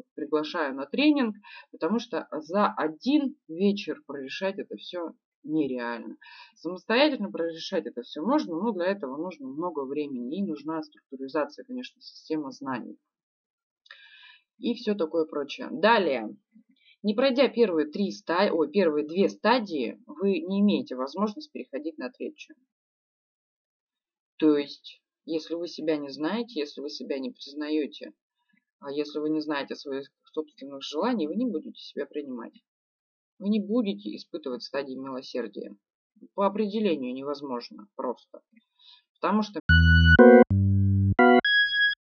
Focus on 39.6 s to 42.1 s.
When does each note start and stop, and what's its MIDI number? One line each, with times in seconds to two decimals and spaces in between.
39.69 40.15 40
39.69 40.15 90
40.19 40.42 58
40.19 40.42 59
40.19 40.42 66
40.19 40.42 71
40.19 40.42 72
40.51 41.12 43
41.19 41.39 59
41.19 41.39 66
41.19 41.39 77
41.19 41.39 83
41.45 41.93 92